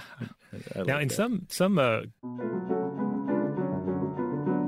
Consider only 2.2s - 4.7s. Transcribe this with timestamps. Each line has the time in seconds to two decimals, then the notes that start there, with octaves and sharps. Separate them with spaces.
2.23 B2
2.38 A3 F4 B4
2.53 F#3
2.68 A3 C#4 F#4 A4
2.82 C#3
2.97 G#3 B3
3.13 C#3
3.27 G#3 D4 F4 B4
3.42 D3
3.57 F#3 C#4
3.72 F#2
3.87 D3 F#3 C#4
4.02 F#3
4.17 B3 F4
4.31 D3
4.46 F#3 B3 D4